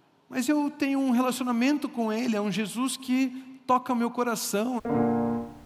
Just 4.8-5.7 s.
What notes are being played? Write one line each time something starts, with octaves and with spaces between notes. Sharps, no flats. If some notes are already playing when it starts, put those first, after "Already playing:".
A#2 D3 A#3